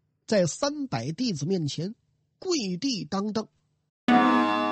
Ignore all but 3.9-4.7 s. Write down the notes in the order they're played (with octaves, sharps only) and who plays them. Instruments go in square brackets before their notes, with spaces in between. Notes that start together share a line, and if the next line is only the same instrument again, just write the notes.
[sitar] G#2 [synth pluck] B3